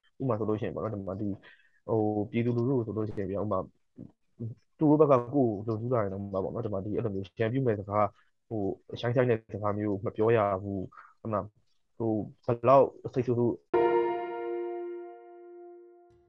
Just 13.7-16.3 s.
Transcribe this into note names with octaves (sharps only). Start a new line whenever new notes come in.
F4 A#4